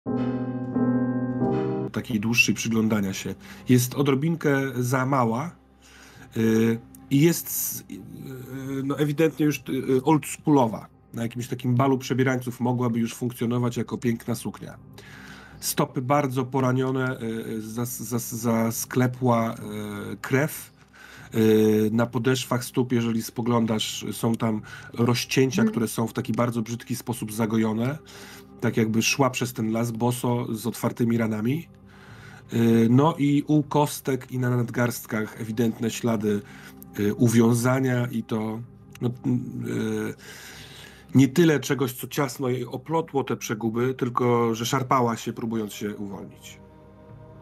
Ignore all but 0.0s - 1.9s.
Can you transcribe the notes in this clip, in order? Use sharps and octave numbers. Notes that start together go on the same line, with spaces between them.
B2 G#3 C4
B2 G#3 C4
C3 D#3 G3